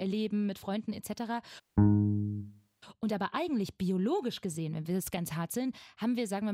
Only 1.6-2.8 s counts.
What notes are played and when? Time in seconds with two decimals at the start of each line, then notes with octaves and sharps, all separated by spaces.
1.78 G#2